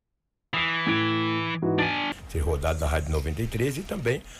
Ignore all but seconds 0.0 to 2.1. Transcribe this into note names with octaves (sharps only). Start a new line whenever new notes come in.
E3 D#6 C7
A2 G#6 D7
G#2 E3 F#4
D4 G#5 A6 D7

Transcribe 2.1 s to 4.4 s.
ser rodado na Rádio 93, e também